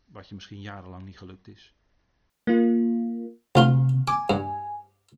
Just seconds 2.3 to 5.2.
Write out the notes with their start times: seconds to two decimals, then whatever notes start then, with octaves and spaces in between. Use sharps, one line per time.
2.47 A#3 F4
3.55 D2 C3 F4 C6
4.08 G#5 D6
4.30 G2